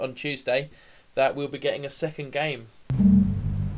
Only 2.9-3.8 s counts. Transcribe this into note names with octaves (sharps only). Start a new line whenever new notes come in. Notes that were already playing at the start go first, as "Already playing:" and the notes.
Already playing: C3
E1 G3 A3
G1
G1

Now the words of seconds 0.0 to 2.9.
on Tuesday that we'll be getting a second game